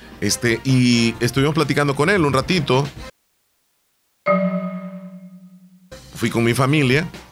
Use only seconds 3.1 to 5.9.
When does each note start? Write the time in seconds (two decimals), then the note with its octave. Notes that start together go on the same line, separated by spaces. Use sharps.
4.26 F3 F#3 D5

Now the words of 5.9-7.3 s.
Fui con mi familia